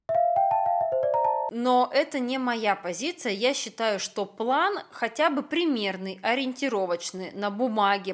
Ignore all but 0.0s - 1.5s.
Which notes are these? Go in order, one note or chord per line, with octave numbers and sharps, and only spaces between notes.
E5
F5
G5
A5
F5
E5
C5
D5
A#5
A5